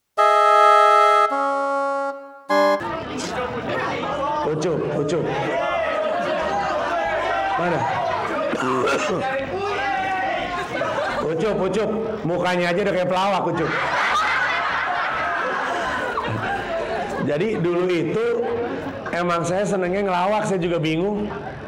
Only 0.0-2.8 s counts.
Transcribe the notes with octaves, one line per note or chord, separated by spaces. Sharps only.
G#4 D#5 E5
C#4
G3 D4 G#5 C6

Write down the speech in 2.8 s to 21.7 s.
Ucup, ucup. Mana? Ucup, ucup. Mukanya aja udah kayak pelawak, ucup. Jadi dulu itu emang saya senengnya ngelawak, saya juga bingung.